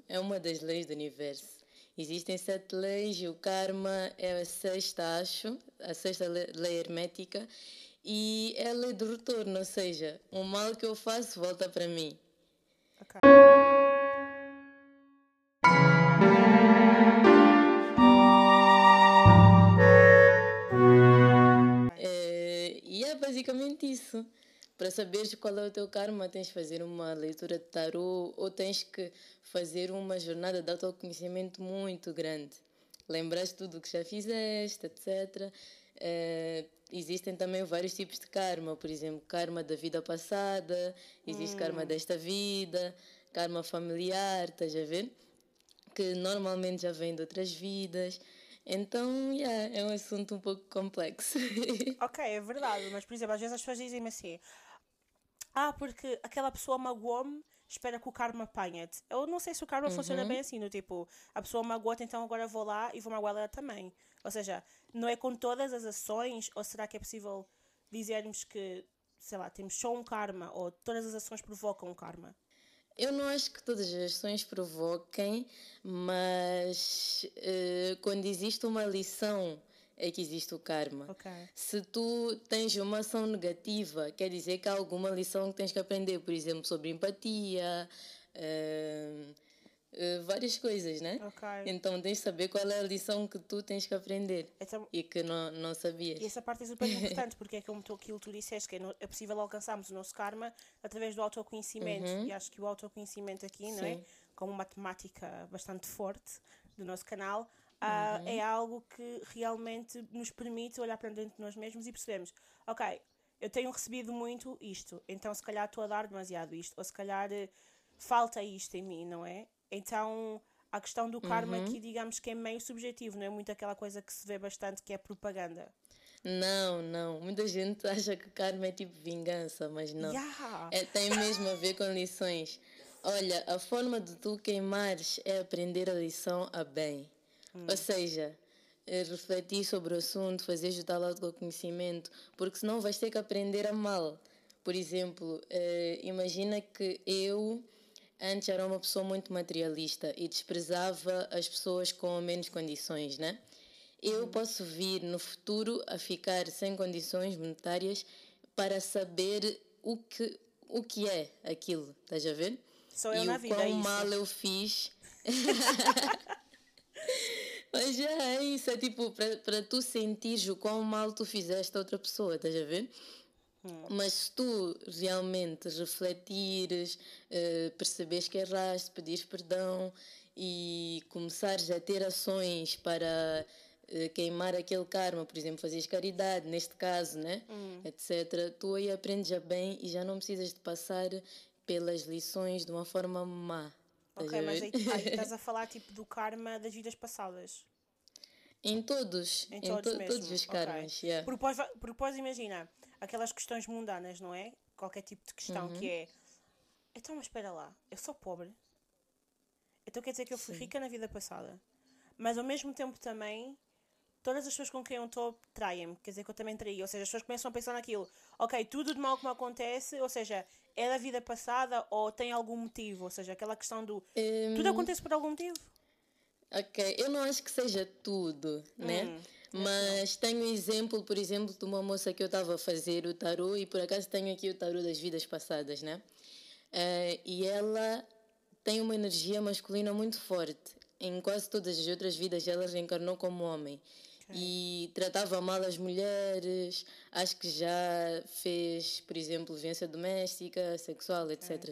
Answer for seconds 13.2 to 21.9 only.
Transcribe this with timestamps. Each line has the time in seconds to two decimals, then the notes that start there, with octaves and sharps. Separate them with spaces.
13.23 C#4
15.64 C#3 E3 B5 F6 C#7
16.21 G3 A3 A#3
17.24 D4 F4 G4
17.98 G3 B3 A#5 D6
19.25 G#2 F3
19.78 A4 B4 C#5 A#6
20.72 B2 F#4